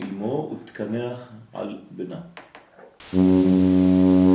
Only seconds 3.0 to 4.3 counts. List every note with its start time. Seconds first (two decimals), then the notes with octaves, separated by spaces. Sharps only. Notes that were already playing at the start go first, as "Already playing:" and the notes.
3.14 F#2
3.45 F#2